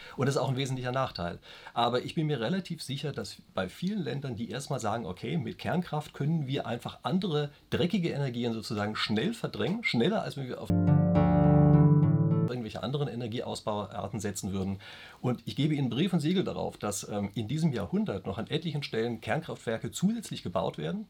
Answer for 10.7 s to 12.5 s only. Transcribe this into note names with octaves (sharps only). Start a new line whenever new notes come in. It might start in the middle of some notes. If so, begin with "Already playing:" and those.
Already playing: G2 F3 A3
D3
D2
G3
E3
A2
A3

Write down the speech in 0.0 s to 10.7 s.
Und das ist auch ein wesentlicher Nachteil. Aber ich bin mir relativ sicher, dass bei vielen Ländern, die erstmal sagen, okay, mit Kernkraft können wir einfach andere dreckige Energien sozusagen schnell verdrängen, schneller als wenn wir auf